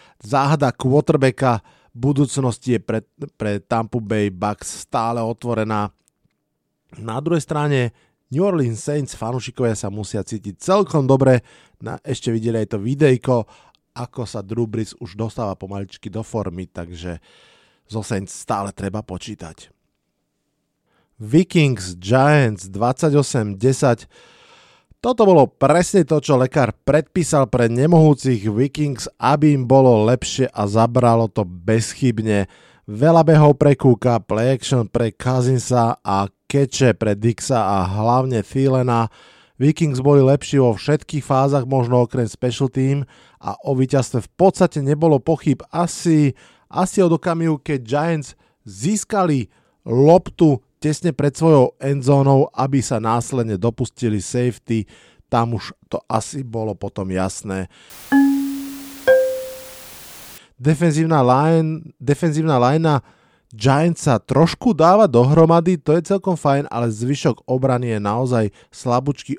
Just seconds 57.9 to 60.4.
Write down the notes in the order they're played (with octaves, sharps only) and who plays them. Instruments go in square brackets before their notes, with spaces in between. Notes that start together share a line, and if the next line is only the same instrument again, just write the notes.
[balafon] C#4
C5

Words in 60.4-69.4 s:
Defenzívna line, defenzívna linea Giants sa trošku dáva dohromady, to je celkom fajn, ale zvyšok obrany je naozaj slabúčky,